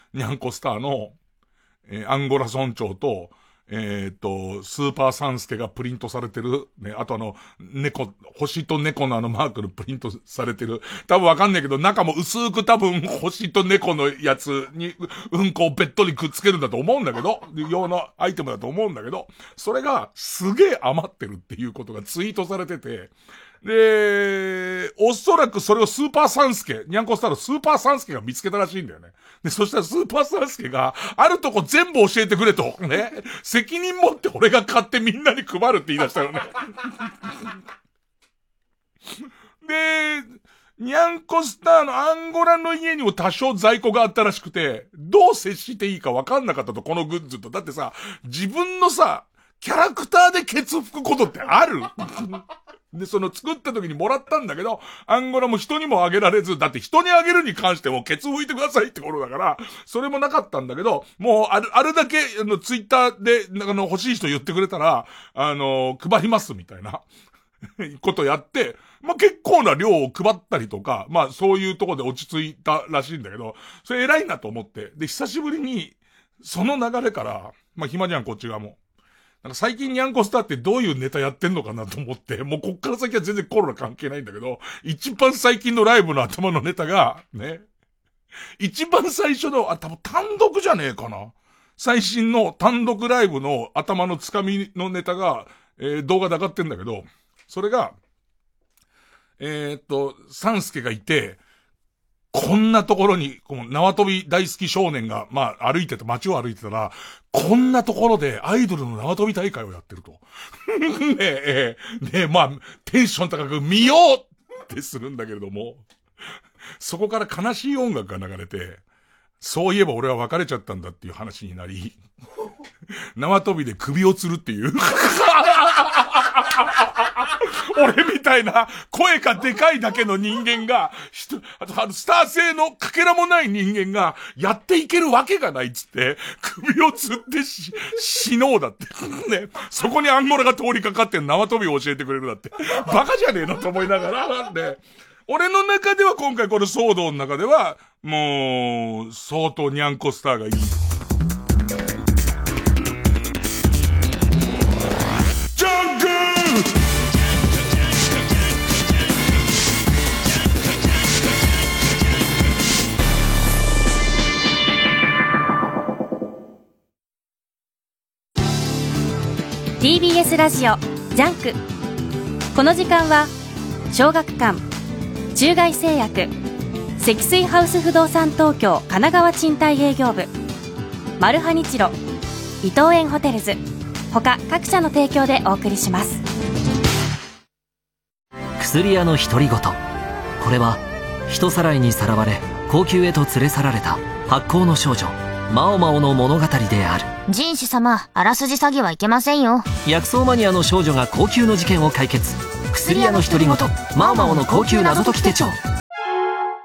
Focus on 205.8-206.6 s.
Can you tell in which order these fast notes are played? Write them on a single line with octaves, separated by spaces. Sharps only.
F5 G#5 A4 C6 F#4